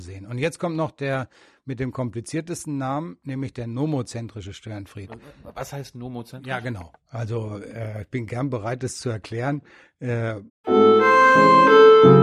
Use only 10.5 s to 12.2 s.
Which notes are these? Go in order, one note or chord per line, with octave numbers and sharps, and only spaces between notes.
A2 G#3 C4 F#4 A4
C5
E3 G#3 C#4 G#4 C#5
A4
C#3 F#3 C4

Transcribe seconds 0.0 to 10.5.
sehen. Und jetzt kommt noch der mit dem kompliziertesten Namen, nämlich der nomozentrische Störenfried. Was heißt nomozentrisch? Ja, genau. Also äh, ich bin gern bereit, das zu erklären. Äh,